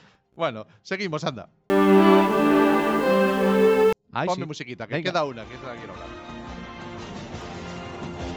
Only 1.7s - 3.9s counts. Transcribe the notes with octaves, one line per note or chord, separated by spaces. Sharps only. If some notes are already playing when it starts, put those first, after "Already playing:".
Already playing: G3 D4
E4
E3 A3 D4 G4
G3 C4 C5
A4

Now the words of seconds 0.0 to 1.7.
Bueno, seguimos, anda.